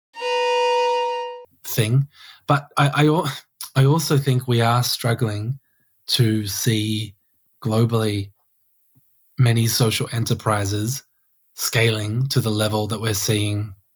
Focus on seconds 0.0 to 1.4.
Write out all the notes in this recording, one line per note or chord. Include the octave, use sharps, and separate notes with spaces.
B4 A#5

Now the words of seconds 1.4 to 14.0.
thing. But I, I, I also think we are struggling to see globally many social enterprises scaling to the level that we're seeing,